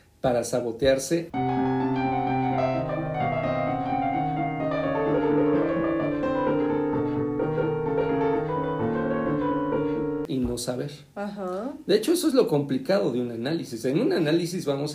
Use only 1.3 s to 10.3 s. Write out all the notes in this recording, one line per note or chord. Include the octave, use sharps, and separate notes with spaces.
C3 F#5
G#5
C3
G#5
C#3 A5
G5
C4
F#5
C3 G5
F#5
C4 F5
E5
D#3 D#5
D5
D#3
D#5
F#5
B2 F5
E5
C4 D#5
F5
C#3 F#5
G5
C#3 F#5
F5
D#3 F#5
D#3 F5
C#3 D#5
D5
C#3 C#5
A4
D3 G#4
A#4
A4
D3
A#4
C#5
E3 C5
D5
C#5
E3
D5
D3 D5
C5
C4 C5
B4
D3 A#4
G#4
D3 A4
B2 A4
B2 A4
D#3 A#4
A#4
D#3 A4
C#3 A4
A#4
C#3 G#4
A4
D#3 A4
B4
C#4
B4
A#2 A4
C5
C#4
C#5
D3 C5
B4
C#4
D3 A#4
D3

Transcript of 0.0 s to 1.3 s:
para sabotearse